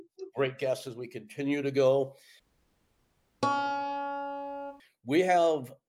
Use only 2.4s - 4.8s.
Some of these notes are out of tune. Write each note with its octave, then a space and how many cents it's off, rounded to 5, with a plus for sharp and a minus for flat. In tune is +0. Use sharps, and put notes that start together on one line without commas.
C#4 +25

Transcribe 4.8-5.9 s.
We have